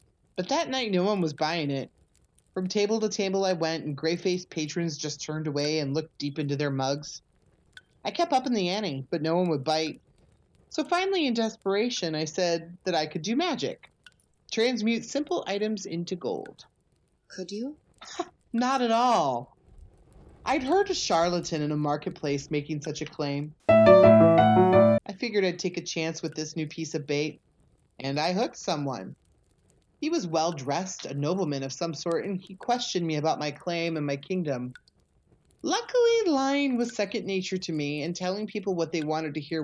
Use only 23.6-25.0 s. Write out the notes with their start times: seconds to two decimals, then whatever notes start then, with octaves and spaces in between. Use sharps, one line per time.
23.69 A2 E5
23.86 F#3 D5
24.03 A2 E5
24.20 E3
24.38 A2 F#5
24.56 F#3
24.73 A2 D5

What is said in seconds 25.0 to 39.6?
I figured I'd take a chance with this new piece of bait, and I hooked someone. He was well dressed, a nobleman of some sort, and he questioned me about my claim and my kingdom. Luckily, lying was second nature to me, and telling people what they wanted to hear